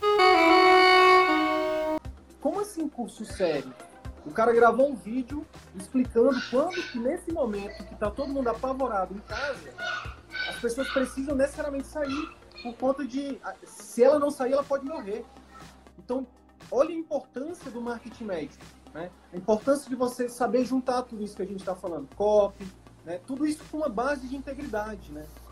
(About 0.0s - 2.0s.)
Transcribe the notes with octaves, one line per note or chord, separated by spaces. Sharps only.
G#4
F#4
E4
F#4
D#4